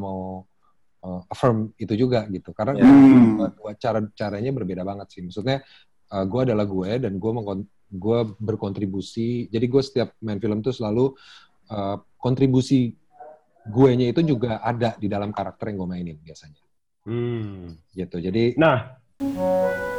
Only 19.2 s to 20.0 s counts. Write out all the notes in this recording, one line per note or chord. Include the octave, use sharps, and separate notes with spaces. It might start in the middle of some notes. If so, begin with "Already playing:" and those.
Already playing: C#4
F#3
B4